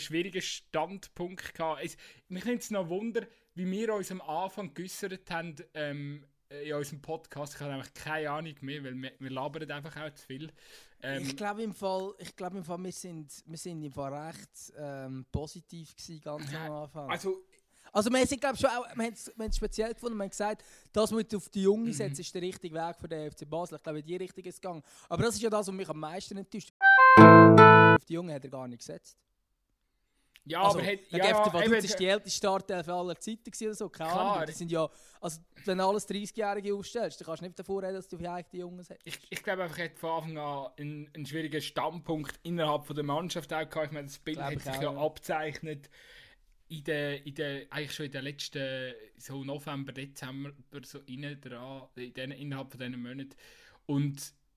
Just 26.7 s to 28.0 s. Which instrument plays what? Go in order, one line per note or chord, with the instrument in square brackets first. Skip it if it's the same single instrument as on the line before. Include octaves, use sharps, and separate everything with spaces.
[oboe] G5
C5
[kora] A2 E3
[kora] A4 [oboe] B4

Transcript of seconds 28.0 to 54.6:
Auf die Jungen hat er gar nicht gesetzt. Ja, also, aber hat, ja, der Vaduz ist die älteste Startelf aller Zeiten oder so, keine klar. Ahnung. Das sind ja, also wenn du alles 30-Jährige aufstellst, dann kannst du nicht davor reden, dass du vielleicht die Jungen hast. Ich, ich glaube einfach, er hat von Anfang an einen, einen schwierigen Standpunkt innerhalb von der Mannschaft auch gehabt. Ich meine, das Bild glaube hat sich auch, ja abzeichnet in der, in der, eigentlich schon in den letzten so November, Dezember so innen dran, in den, innerhalb von diesen Monaten. Und